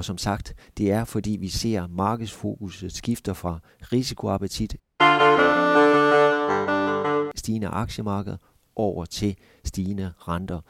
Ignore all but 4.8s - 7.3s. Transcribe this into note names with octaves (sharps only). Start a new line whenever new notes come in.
D3 F4
D3 F4
F2 D4
F2
D3
D3
D3
D3
G2
G2 D4
D3
D3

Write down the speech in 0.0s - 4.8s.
som sagt, det er fordi vi ser markedsfokuset skifter fra risikoappetit,